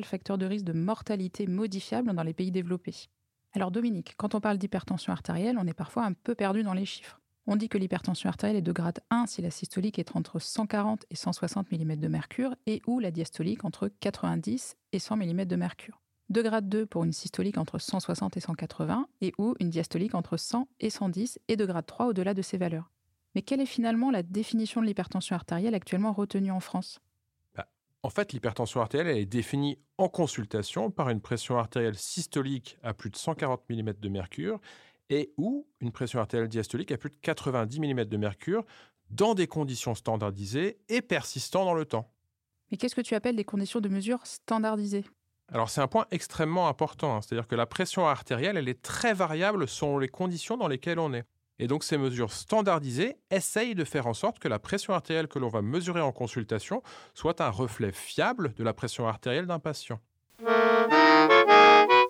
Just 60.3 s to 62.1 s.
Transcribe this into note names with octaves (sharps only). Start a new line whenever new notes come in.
A3 A#3
D#3 E4 A#5
F4 A4 C#5
A#3 D#4 G#4
F#4 B4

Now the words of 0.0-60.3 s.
facteur de risque de mortalité modifiable dans les pays développés. Alors Dominique, quand on parle d'hypertension artérielle, on est parfois un peu perdu dans les chiffres. On dit que l'hypertension artérielle est de grade 1 si la systolique est entre 140 et 160 mm de mercure et ou la diastolique entre 90 et 100 mm de mercure. De grade 2 pour une systolique entre 160 et 180 et ou une diastolique entre 100 et 110 et de grade 3 au-delà de ces valeurs. Mais quelle est finalement la définition de l'hypertension artérielle actuellement retenue en France? En fait, l'hypertension artérielle est définie en consultation par une pression artérielle systolique à plus de 140 mm de mercure et ou une pression artérielle diastolique à plus de 90 mm de mercure dans des conditions standardisées et persistantes dans le temps. Mais qu'est-ce que tu appelles des conditions de mesure standardisées? Alors c'est un point extrêmement important, hein. c'est-à-dire que la pression artérielle, elle est très variable selon les conditions dans lesquelles on est. Et donc ces mesures standardisées essayent de faire en sorte que la pression artérielle que l'on va mesurer en consultation soit un reflet fiable de la pression artérielle d'un patient.